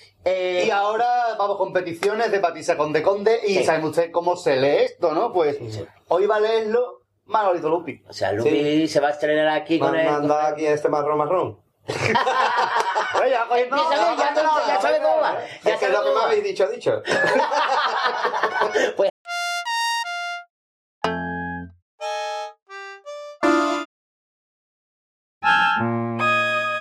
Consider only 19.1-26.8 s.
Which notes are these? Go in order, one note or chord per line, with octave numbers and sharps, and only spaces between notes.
F5
A#5
F5
F2 A3 G#5 G6
A4 D#5 G#5
G4
D5
D4 E4 F4 F5 D#6 F6
G#5 A5 E6 F6 G6 G#6
A#2
D#5 D#6 G#6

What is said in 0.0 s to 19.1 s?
Eh, Y ahora vamos con peticiones de Patricia Conde Conde y Sí. saben ustedes cómo se lee esto, ¿no? Pues hoy va a leerlo Manolito Lupi. O sea, Lupi se va a estrenar aquí con el... Manda aquí este marrón marrón. Oye, ya cogiendo- Ya sabes, ya, ya- ya sabes cómo va. Ya Es que sabes lo que me habéis dicho, dicho. Pues